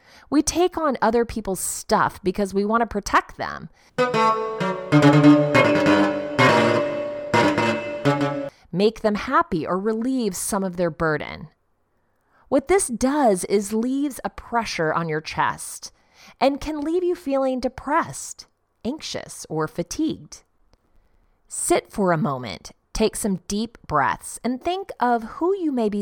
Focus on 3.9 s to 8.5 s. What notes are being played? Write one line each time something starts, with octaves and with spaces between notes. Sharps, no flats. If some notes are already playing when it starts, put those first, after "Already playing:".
B3
A3
F#3
D3
C#3
D3
D3
B2
A2
G2
G2
B2
A2
A2
G2
A2
C#3
C#3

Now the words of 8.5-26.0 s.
make them happy, or relieve some of their burden. What this does is leaves a pressure on your chest and can leave you feeling depressed, anxious, or fatigued. Sit for a moment, take some deep breaths, and think of who you may be